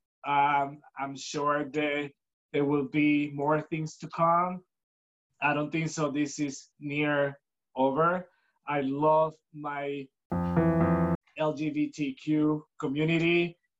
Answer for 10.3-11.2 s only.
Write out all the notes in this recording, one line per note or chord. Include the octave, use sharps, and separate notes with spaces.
F2
E3
F2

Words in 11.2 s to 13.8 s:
LGBTQ community.